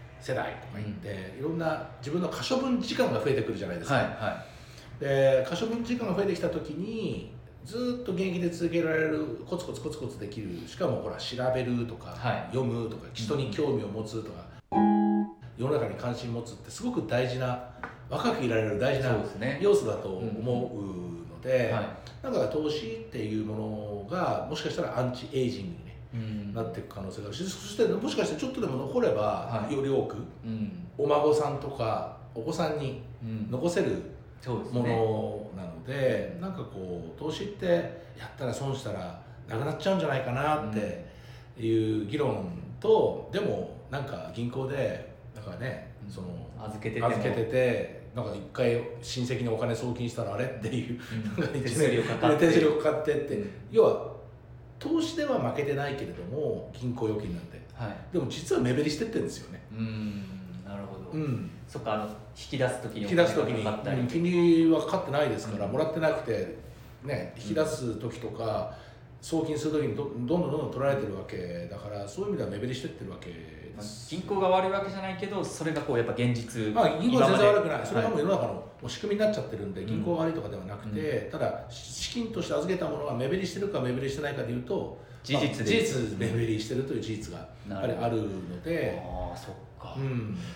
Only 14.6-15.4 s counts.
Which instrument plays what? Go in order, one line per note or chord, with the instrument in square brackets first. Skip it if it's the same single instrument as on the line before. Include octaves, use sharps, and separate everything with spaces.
[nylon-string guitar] G#3 E4 G5 G#5